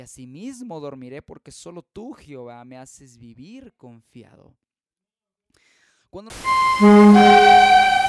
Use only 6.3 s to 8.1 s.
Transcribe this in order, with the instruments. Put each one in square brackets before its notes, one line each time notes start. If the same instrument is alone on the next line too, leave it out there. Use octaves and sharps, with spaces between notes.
[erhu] C6
[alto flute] G#3
[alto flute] F#5 [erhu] G5